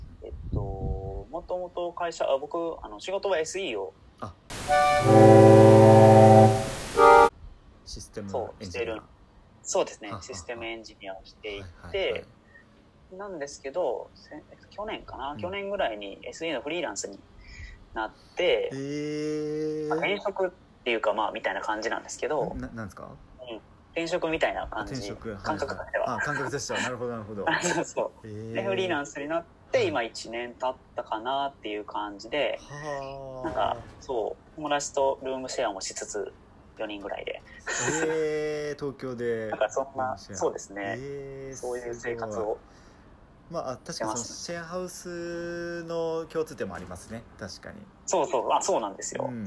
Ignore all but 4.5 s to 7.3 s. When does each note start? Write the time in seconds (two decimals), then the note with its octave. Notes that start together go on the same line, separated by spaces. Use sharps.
4.70 D5 F#5
4.99 A2 C3
6.97 D4 G4 G#4 A#4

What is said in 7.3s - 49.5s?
システムそうしてる。そうですね。システムエンジニアをしていて、はいなんですけどせ去年かな、うん。去年ぐらいに SE のフリーランスに なって、えまあ転ー、職っていうかまあみたいな感じなんですけどななんですか？転職みたいな感じ。感覚としては、あ感覚としては。なるほどなるほど。そうえーでフリーランスになって今1年経ったかなっていう感じではあなんかそう友達とルームシェアもしつつ 4人ぐらいで。えー、東京で。なんかそんなそうですね、えーそういう生活をまあ確かにシェアハウスの共通点もありますね。確かに。そうそう。あそうなんですよ、うん。